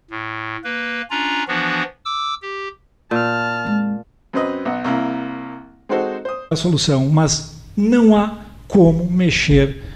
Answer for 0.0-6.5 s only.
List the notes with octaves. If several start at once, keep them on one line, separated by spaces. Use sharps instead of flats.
A2
A#3 B4
C#4 D4 F4 A#5
E3 F3 B3 D4 F#4
D6 E6
G4
A#2 A5 F6
F2 G#3
F#2 F#3 C4 B4 D#5
B1 D#5 F#5
C2 A#3 E4 A#5
G#3 C4 D#4 F#4 A4 C5
C5 D#6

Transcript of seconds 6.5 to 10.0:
a solução, mas não há como mexer